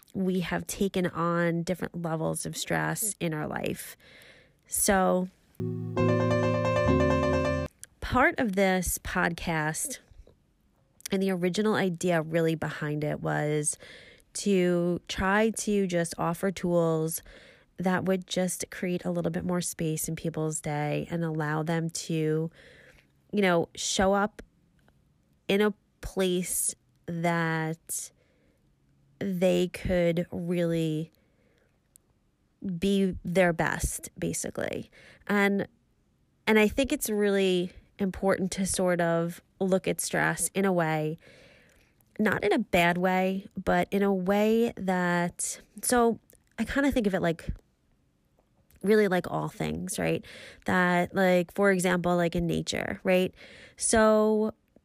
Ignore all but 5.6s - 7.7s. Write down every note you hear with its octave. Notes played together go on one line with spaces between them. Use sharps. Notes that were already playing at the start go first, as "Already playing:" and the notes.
Already playing: A2 E3 B3 F#4
A2 E3 B3 F#4 C5
D5
C5
D5
C5
D5
C5
D5
E2 D3 A3 C4 F#4 C5
D5
C5
D5
C5
D5